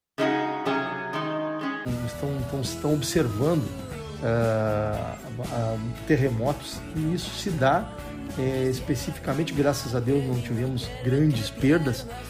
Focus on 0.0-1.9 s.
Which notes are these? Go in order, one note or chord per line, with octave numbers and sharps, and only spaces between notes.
C#3 G#3 D#4 F#4
C3 F#3 C#4 G#4
D#3 G#3 D#4
G#3 C#4 G#4